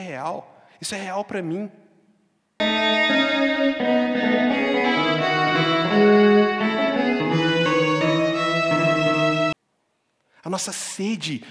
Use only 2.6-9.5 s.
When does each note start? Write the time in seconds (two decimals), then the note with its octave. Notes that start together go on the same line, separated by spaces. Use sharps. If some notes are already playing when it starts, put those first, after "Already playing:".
Already playing: A3 D#4
3.10 C#4
3.80 B3 D#4
4.15 B3 D#4
4.23 A3
4.31 B3
4.50 C#4 G#4
4.74 B3
4.85 E4
4.97 D#3
5.20 D#3 F#4
5.47 D#3
5.55 E3 E4
5.85 F#3
5.91 G#3 F#4
6.60 A3 E4
6.78 C#4
6.96 B3 G#4
7.20 D#3
7.31 E3 B4
7.66 D#3 C#5
8.01 E3 D#5
8.36 E5
8.71 D#3
8.79 E3
8.86 D#3
9.06 D#3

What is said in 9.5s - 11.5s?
A nossa sede